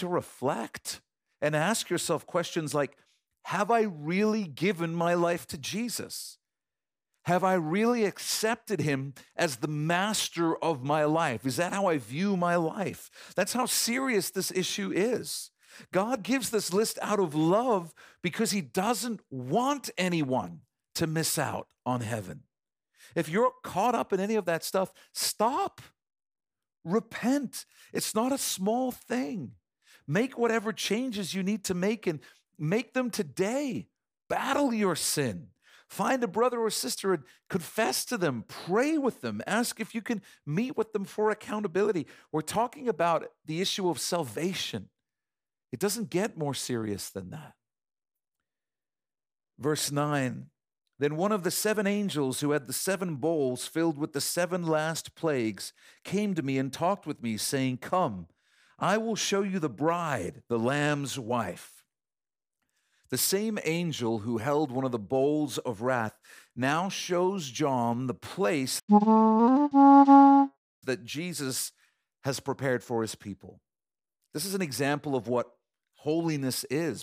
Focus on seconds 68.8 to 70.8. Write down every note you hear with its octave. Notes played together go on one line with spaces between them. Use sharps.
G#3
G#3
A3
A#3
C4
D4
C#4
C#4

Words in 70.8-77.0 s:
that Jesus has prepared for his people. This is an example of what holiness is,